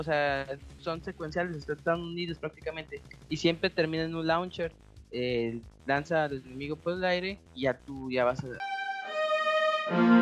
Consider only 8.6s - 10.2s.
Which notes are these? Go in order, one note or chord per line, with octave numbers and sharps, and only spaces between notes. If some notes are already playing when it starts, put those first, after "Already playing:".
Already playing: G5
D#5
F3 A#3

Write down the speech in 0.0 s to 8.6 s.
O sea, son secuenciales, están unidos prácticamente. Y siempre termina en un launcher. Eh, lanza al enemigo por el aire y ya tú ya vas